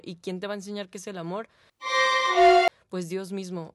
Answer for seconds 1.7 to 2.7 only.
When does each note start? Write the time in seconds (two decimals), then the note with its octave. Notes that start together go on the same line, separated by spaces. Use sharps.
1.84 C5 C6 D6 A#6
2.31 F#4 F5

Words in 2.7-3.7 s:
Pues Dios mismo.